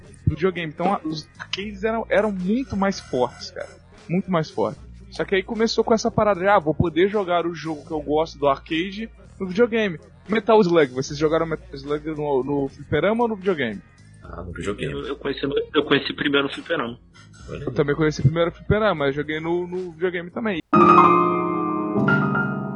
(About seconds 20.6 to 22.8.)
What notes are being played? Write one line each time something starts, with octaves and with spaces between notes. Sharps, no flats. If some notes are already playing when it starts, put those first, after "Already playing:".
G#2 F3 D#6
D6
D#6
C6
D6
D2 C3 G3
F6
D#6
F6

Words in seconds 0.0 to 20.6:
pro videogame. Então a- os arcades eram, eram muito mais fortes, cara. Muito mais fortes. Só que aí começou com essa parada de, ah, vou poder jogar o jogo que eu gosto do arcade no videogame. Metal Slug, vocês jogaram Metal Slug no, no fliperama ou no videogame? Ah, no videogame. Eu, eu, conheci, eu conheci primeiro no fliperama. Eu também conheci primeiro o fliperama, mas joguei no, no videogame também.